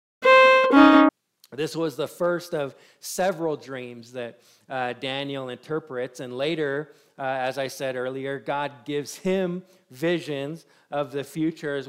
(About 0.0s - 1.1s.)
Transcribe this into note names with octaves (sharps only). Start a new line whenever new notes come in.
C5
C#4 D#4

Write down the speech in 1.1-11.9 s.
This was the first of several dreams that uh, Daniel interprets. And later, uh, as I said earlier, God gives him visions of the future as